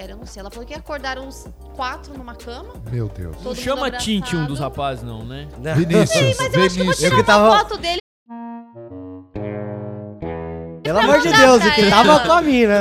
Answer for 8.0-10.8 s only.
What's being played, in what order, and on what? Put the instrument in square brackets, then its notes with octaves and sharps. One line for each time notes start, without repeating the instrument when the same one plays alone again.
[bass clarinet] A#3
A#2
F#2
[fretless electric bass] G#2 [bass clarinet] B2
[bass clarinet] E2 [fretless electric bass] E3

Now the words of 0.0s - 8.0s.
era? Eu não sei. Ela falou que acordaram os quatro numa cama. Meu Deus. Não chama. Tinte um dos rapazes, não, né? Vinícius, Mas eu acho que eu vou tirar que uma tava- foto dele